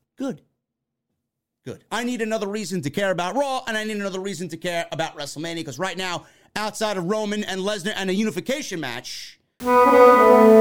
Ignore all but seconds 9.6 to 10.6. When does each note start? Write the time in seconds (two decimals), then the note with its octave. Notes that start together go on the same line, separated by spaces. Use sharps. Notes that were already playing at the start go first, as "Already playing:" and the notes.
9.63 B3
9.85 C#4
9.91 B3
10.17 A3